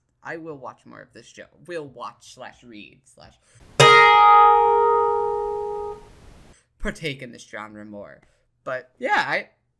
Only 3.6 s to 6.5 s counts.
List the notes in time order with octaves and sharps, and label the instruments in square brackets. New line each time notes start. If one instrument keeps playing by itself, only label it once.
[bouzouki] G#4 A#4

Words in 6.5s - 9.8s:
partake in this genre more." But yeah, I